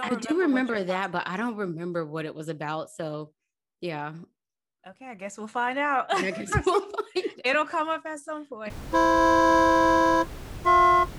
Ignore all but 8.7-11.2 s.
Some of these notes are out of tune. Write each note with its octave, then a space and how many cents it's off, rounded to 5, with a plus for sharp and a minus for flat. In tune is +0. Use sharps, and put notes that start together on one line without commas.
E4 +0 C5 +0
F4 +30 E5 +30